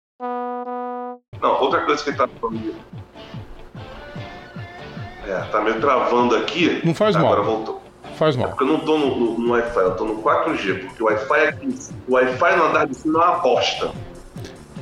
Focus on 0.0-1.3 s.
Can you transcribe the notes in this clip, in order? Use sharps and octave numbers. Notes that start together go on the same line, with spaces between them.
B3
B3